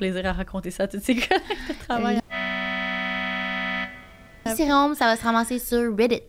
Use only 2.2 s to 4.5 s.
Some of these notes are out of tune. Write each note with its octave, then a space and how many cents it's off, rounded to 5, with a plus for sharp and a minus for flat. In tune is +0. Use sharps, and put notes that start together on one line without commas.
F#3 +45 B3 +30 E5 +0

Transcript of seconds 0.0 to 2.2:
plaisir à raconter ça à toutes ses collègues de travail.